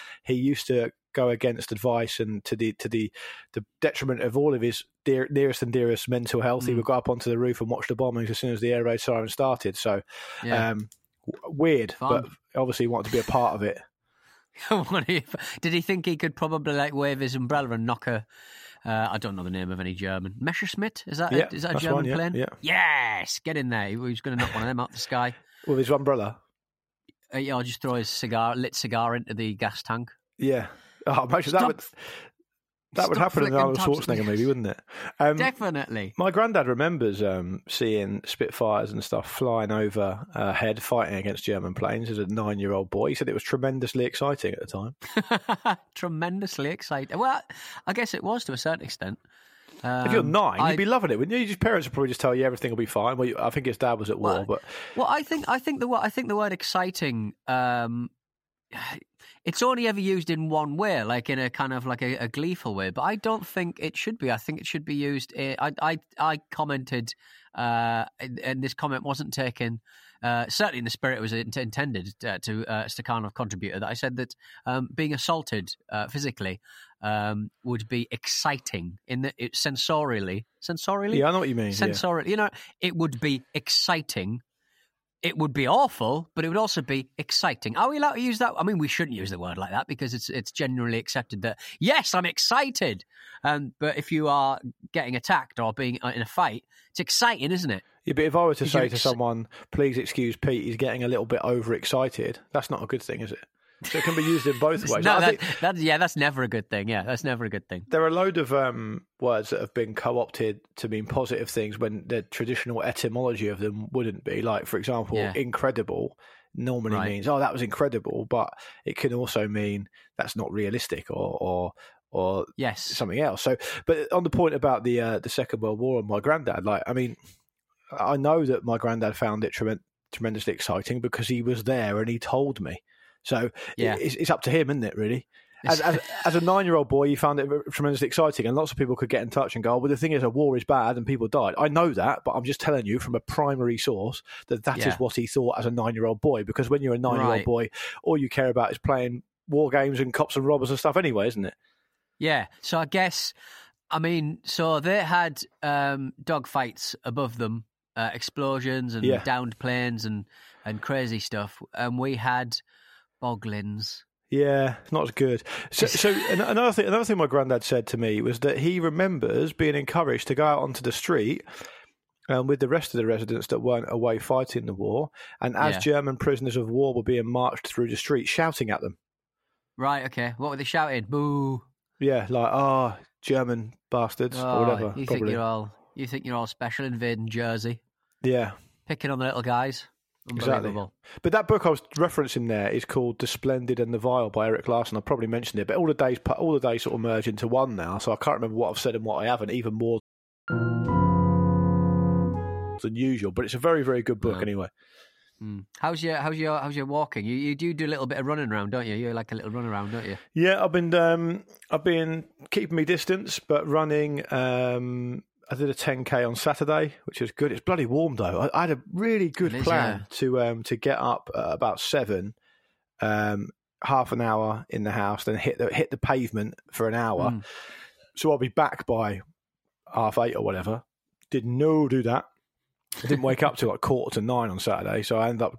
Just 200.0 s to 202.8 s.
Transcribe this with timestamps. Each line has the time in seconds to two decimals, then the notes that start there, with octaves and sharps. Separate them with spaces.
200.48 A#2 E3 F6
200.86 A1 F#2 C#3 F3 B3 B5
202.34 G#4